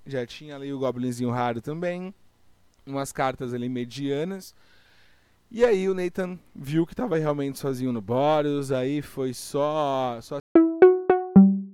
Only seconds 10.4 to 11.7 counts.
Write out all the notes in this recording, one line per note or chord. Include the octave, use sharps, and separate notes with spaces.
E4
F#4
F#4
G3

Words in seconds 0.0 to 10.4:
Já tinha ali o Goblinzinho raro também umas cartas ali medianas. E aí o Nathan viu que estava realmente sozinho no Boros, aí foi só só